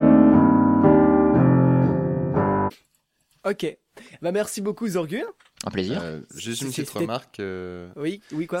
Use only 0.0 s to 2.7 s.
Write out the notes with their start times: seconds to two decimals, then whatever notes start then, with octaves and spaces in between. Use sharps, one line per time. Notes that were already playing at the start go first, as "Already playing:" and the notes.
Already playing: D#2 D#3 A3 C4 D4 D#4
0.32 G2 D#3 A#3
0.83 D#2 D#3 G3 D4 G4
1.34 F1 F2 C3
1.83 G1 F2 C3
2.34 G1 G2 D3 G3